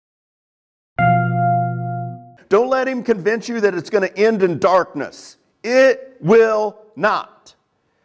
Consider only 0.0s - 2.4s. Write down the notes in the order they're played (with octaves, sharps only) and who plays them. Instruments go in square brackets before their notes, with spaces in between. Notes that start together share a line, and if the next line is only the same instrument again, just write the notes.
[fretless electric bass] B2 F3 [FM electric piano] F5